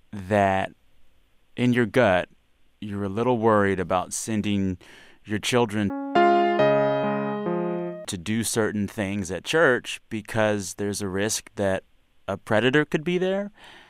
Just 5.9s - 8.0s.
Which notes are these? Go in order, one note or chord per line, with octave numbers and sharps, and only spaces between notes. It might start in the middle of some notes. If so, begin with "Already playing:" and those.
Already playing: C#4
G#3 F4 F5
C#3 D#5
G#3
F3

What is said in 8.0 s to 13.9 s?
to do certain things at church because there's a risk that a predator could be there.